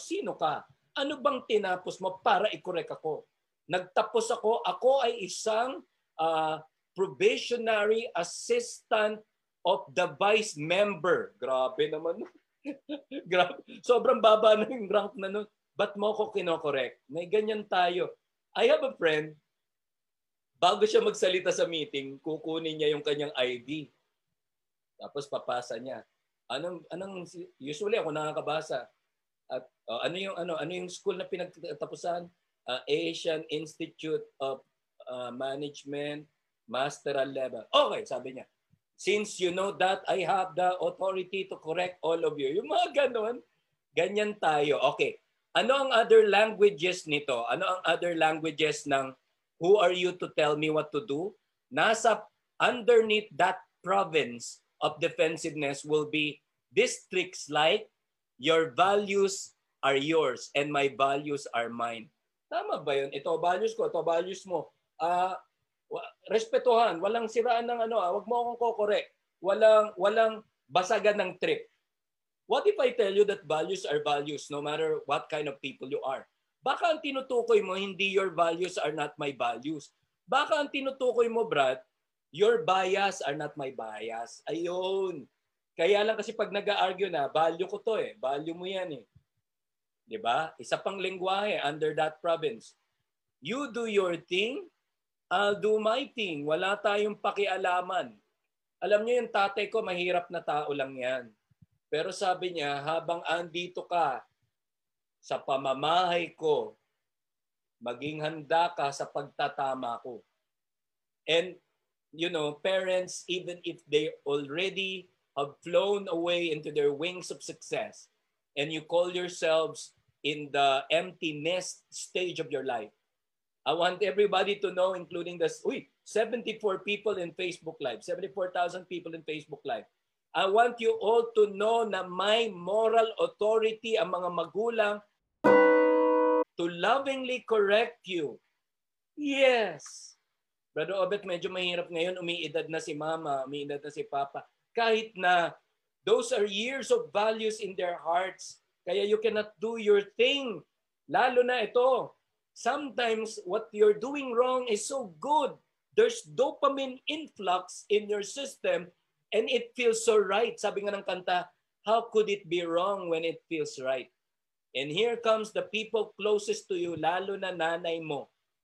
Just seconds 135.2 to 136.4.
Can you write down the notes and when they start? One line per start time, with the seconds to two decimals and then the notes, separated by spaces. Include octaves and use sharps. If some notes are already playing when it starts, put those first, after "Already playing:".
135.44 D#4 B4 C#5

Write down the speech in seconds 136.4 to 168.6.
to lovingly correct you. Yes. Brother Obet, medyo mahirap ngayon. Umiidad na si mama, umiidad na si papa. Kahit na those are years of values in their hearts. Kaya you cannot do your thing. Lalo na ito, sometimes what you're doing wrong is so good. There's dopamine influx in your system and it feels so right. Sabi nga ng kanta, how could it be wrong when it feels right? And here comes the people closest to you, lalo na nanay mo.